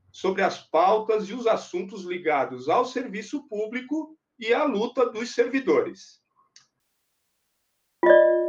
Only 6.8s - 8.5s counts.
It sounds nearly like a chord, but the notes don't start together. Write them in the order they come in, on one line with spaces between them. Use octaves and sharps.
F4 D#5 D5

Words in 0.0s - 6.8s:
sobre as pautas e os assuntos ligados ao serviço público e à luta dos servidores.